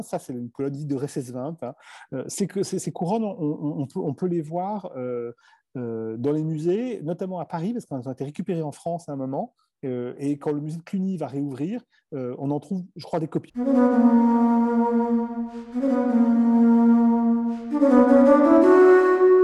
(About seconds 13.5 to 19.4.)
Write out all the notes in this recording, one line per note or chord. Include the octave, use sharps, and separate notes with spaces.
B3
C#4
B3
A#3
B3
C#4
B3
A#3
D4
C#4
B3
C#4
D4
E4
F#4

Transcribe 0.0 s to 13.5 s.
Ça, c'est une colonne de Recès-20. Hein. ces, couronnes, on, peut, les voir dans les musées, notamment à Paris, parce qu'elles ont été récupérées en France à un moment. et quand le musée de Cluny va réouvrir, on en trouve, je crois, des copies.